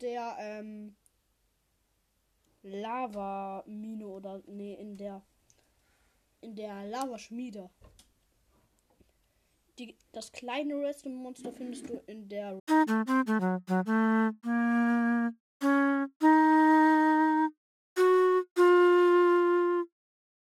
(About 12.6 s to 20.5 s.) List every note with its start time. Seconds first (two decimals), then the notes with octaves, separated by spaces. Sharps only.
12.68 D#4
12.88 A3
13.07 C4
13.27 A3
13.40 F#3
13.68 F#3
13.86 A3
14.44 A#3
15.62 C#4
16.22 D#4
17.97 F#4
18.57 F4